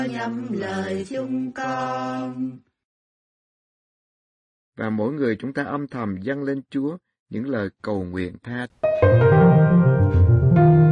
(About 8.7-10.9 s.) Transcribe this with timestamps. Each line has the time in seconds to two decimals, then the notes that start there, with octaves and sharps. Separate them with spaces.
8.83 D#5
9.02 G2 C5
9.12 A#2
9.21 C3 A#4
9.32 D#3 G4
9.40 F3 A#4
9.51 C3
9.55 D#3
9.70 F3
9.85 C3
9.99 G2
10.14 F2
10.28 A#2
10.42 C3
10.51 F3
10.56 D#3 F4